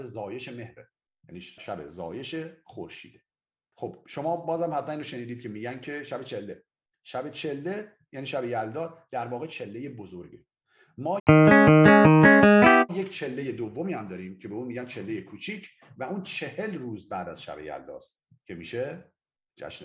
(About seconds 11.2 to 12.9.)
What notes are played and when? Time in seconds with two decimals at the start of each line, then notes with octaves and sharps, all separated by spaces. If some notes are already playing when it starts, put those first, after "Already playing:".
11.29 D#3
11.47 G#3 C#4
11.67 D#3
11.85 G#3 C#4
12.05 D#3
12.23 G#3 C#4
12.43 G#3
12.62 B3 E4 G4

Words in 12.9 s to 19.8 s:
یک چله دومی هم داریم که به اون میگن چله کوچیک و اون چهل روز بعد از شب یلداست که میشه جشن